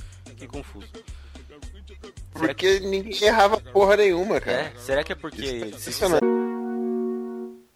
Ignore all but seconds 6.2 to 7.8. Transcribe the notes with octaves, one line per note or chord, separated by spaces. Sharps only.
A#3 F#4